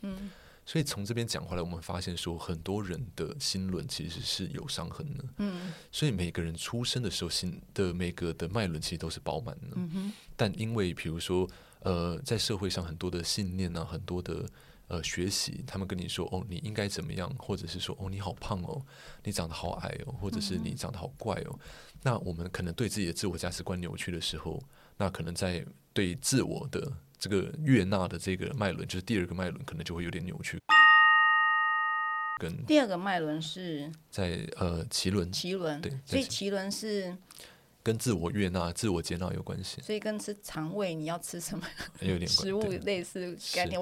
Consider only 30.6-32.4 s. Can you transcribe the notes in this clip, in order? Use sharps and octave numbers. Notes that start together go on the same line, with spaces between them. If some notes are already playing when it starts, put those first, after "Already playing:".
A5 D#6 A#6 F7